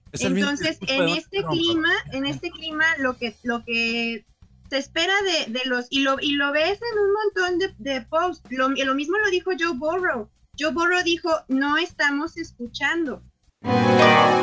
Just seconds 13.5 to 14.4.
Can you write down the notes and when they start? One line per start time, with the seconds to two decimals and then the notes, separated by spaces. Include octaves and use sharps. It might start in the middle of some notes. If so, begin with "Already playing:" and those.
13.64 G2 A#2 B3 C4 F#4 G#5
13.99 D#3 D#4 D5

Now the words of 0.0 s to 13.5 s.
Es Entonces, en de este clima, en este clima, lo que, lo que se espera de, los, y lo, ves en un montón de, de posts, lo, lo mismo lo dijo Joe Burrow. Joe Burrow dijo, no estamos escuchando.